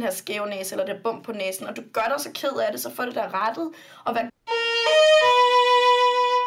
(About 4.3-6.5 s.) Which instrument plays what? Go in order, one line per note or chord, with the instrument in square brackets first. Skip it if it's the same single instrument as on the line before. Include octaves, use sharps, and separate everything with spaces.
[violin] A#4
D#5
B4